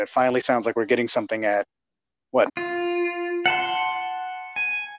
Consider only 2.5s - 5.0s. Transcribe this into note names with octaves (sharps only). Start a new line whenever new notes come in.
F4
F#5 A5 C6
G#5